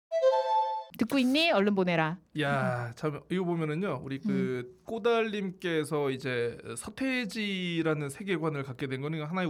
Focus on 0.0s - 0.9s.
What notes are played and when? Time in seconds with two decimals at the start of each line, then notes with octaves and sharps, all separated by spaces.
0.11 E5
0.21 C5
0.32 A5